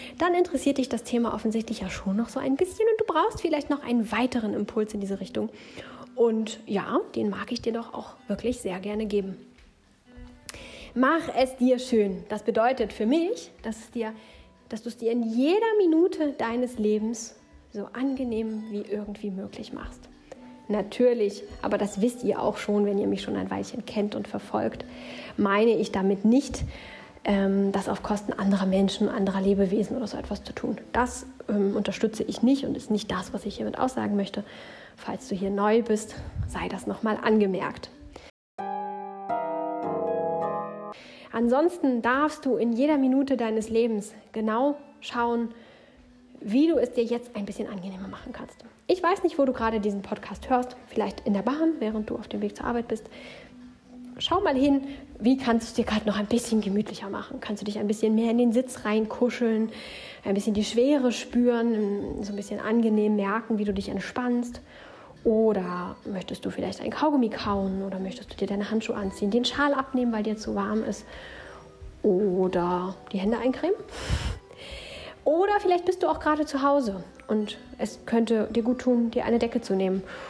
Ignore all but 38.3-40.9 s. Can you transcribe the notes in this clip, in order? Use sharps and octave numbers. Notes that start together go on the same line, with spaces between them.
G3 G5 G#5
D#4 B4 E5 F5
F#2 E3 G#3
G#5
G#3 D5 D#5 C6